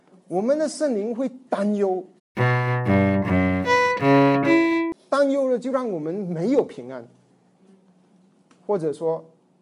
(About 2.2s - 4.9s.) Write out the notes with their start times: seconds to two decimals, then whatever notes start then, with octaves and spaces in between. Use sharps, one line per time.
2.37 B2
2.86 G2
3.26 F#2
3.67 B4
4.00 C#3
4.46 E4